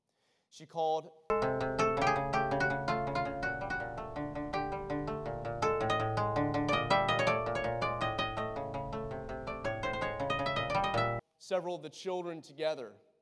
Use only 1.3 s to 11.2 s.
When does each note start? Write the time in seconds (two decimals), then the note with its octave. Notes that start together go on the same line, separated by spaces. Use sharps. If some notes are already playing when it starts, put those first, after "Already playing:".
Already playing: G#3 A4
1.42 C3
1.61 C3
1.79 A3 A4
1.97 C#3 G4
2.07 G#4
2.16 C#3
2.33 A3 G4
2.51 C#3
2.60 F#4
2.70 C#3
2.88 A3 F4
3.07 C#3
3.15 F4
3.25 C#3
3.43 A#2 F#4
3.61 G3
3.70 F#4
3.80 A#2
3.98 A3
4.16 D3
4.35 D3
4.53 D3 G4
4.72 G3
4.90 D3
5.07 A3
5.26 A#2
5.45 A#2
5.62 G#3 A4
5.81 A2
5.90 D#5
6.00 A2
6.17 G#3
6.36 D3
6.54 D3
6.68 A#2 D5 D#5
6.90 G3 E5
7.08 A#2 D#5
7.19 C#5
7.27 A3 D5
7.46 A#2
7.55 C#5
7.64 A#2
7.81 G#3 D5
8.01 A2 D#5
8.18 A2 D#5
8.37 A3 D#5
8.56 C#3
8.74 C#3
8.93 A3
9.11 C3
9.29 C3
9.47 A3 D5
9.64 A2 C#5
9.83 A2 C5
9.93 C5
10.01 G#3 C#5
10.20 C#3
10.30 D#5
10.39 C#3
10.46 E5
10.56 A#2 D#5
10.70 G3 D5
10.84 D#5
10.94 A#2 E5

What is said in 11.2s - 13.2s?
several of the children together,